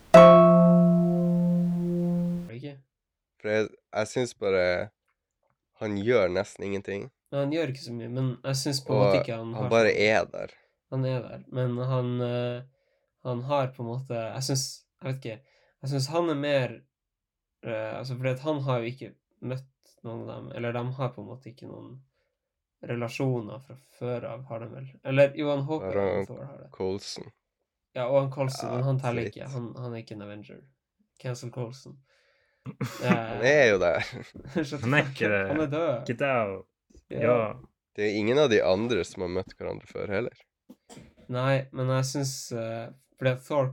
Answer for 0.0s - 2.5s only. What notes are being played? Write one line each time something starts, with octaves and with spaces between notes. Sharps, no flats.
F3 E5 C#6